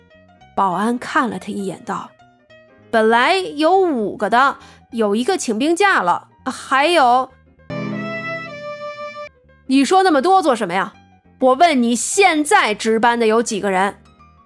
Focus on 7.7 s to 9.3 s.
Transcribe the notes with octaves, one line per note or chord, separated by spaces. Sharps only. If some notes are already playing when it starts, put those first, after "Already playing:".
Already playing: C3 E3 G#3 D5
E5
D5